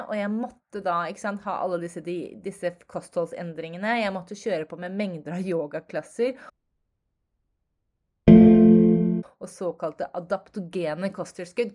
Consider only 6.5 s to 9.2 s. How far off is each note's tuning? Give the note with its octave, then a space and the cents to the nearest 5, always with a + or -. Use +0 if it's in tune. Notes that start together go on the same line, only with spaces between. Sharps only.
F3 +0 A3 +0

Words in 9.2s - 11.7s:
og såkalte adaptogene kosttilskudd.